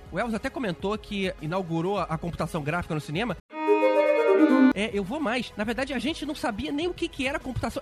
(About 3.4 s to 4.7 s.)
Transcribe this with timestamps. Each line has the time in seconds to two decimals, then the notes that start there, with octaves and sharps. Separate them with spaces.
3.53 D#4
3.67 G#4
3.82 C5
3.95 D5
4.06 D5
4.16 A#4
4.27 G4
4.38 D4 D#4
4.49 C4